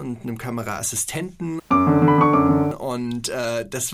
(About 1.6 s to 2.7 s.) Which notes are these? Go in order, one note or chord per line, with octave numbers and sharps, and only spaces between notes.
F#2 D6
D3
D3
B5
D3 C#6
F#2 D6
D3